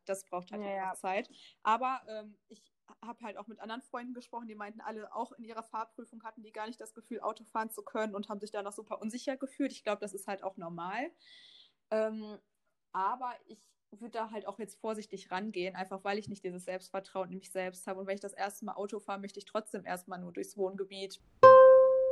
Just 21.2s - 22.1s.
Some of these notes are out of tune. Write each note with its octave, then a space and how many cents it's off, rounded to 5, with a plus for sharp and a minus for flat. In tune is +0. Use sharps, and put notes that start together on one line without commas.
C5 +0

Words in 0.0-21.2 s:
Das braucht halt ja, auch Zeit. Aber ähm, ich habe halt auch mit anderen Freunden gesprochen, die meinten alle auch in ihrer Fahrprüfung hatten die gar nicht das Gefühl, Auto fahren zu können und haben sich danach super unsicher gefühlt. Ich glaube, das ist halt auch normal. Ähm, aber ich würde da halt auch jetzt vorsichtig rangehen, einfach weil ich nicht dieses Selbstvertrauen in mich selbst habe. Und wenn ich das erste Mal Auto fahre, möchte ich trotzdem erstmal nur durchs Wohngebiet